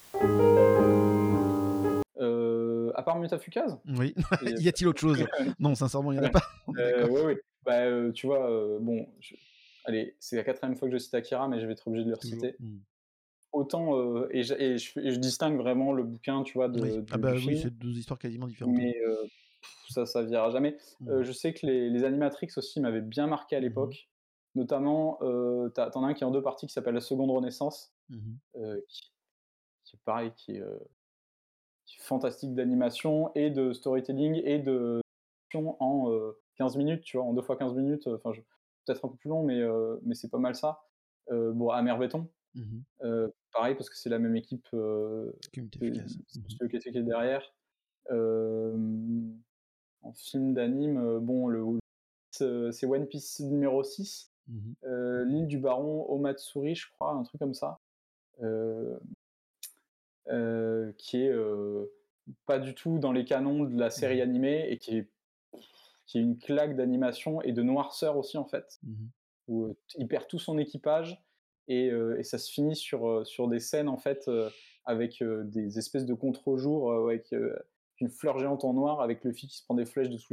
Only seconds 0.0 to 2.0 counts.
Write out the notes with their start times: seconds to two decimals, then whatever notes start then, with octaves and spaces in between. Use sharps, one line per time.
0.14 G4
0.20 G#2 G3 G#4
0.39 A#4
0.57 C5
0.75 G#2 G3 G#4
1.29 G2 G3
1.84 G3 G#4